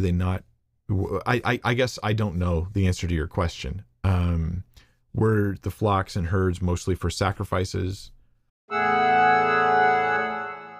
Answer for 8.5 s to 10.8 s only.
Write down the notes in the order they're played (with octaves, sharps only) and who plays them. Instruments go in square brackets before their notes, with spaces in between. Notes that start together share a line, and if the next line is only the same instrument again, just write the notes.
[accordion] E2 A2 A3 G#4 F#5 E6